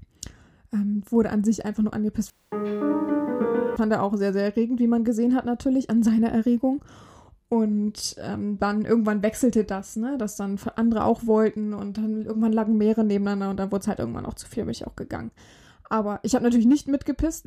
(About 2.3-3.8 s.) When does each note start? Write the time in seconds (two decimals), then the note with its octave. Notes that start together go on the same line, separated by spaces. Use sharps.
2.52 G#3
2.81 D4
2.90 D#4
3.08 D4
3.28 B3
3.41 A#3
3.55 B3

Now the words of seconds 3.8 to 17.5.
Fand er auch sehr, sehr erregend, wie man gesehen hat, natürlich, an seiner Erregung. Und ähm, dann irgendwann wechselte das, ne, dass dann andere auch wollten und dann irgendwann lagen mehrere nebeneinander und dann wurde es halt irgendwann auch zu viel, bin ich auch gegangen. Aber ich habe natürlich nicht mitgepisst.